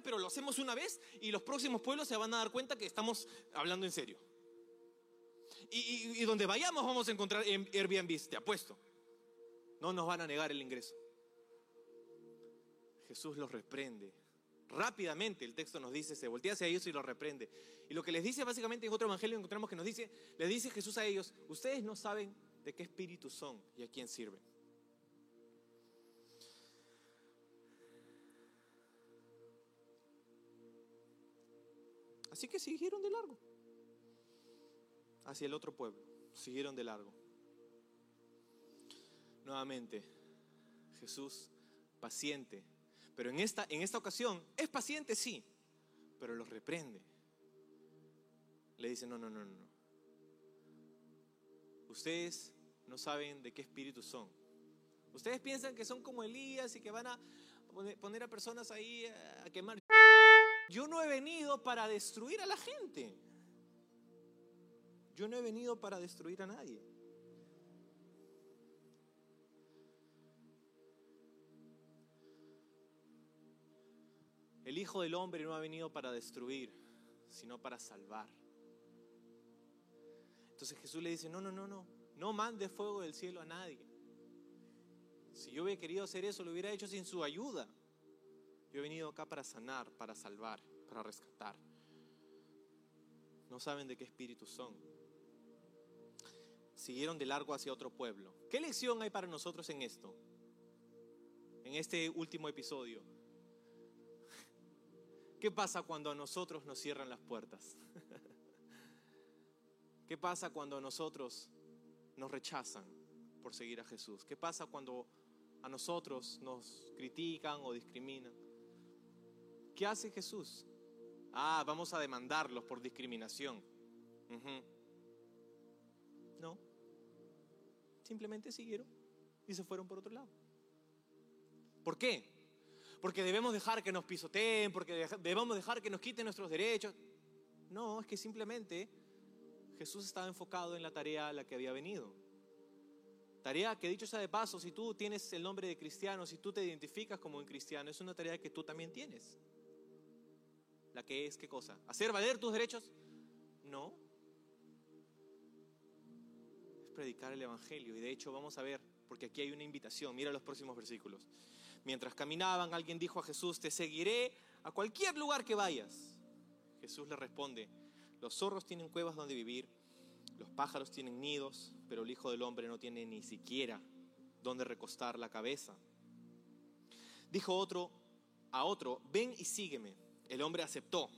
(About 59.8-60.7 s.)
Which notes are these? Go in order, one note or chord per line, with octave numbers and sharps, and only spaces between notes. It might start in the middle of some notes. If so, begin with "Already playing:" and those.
A4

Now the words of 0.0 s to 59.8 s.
pero lo hacemos una vez y los próximos pueblos se van a dar cuenta que estamos hablando en serio. Y, y donde vayamos vamos a encontrar Airbnb, te apuesto. No nos van a negar el ingreso. Jesús los reprende. Rápidamente el texto nos dice, se voltea hacia ellos y los reprende. Y lo que les dice básicamente en otro evangelio encontramos que nos dice, le dice Jesús a ellos, ustedes no saben de qué espíritu son y a quién sirven. Así que siguieron de largo hacia el otro pueblo, siguieron de largo. Nuevamente, Jesús paciente pero en esta, en esta ocasión es paciente, sí, pero los reprende. Le dice, no, no, no, no. Ustedes no saben de qué espíritu son. Ustedes piensan que son como Elías y que van a poner a personas ahí a quemar.